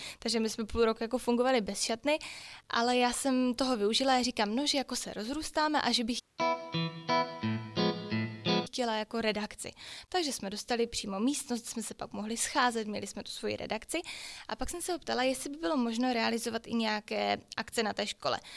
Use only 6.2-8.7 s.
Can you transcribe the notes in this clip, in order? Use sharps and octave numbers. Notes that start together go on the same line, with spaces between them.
B3 E4
E3
B3 E4
A2
F3 G#3 B3
A2
F3 G#3 B3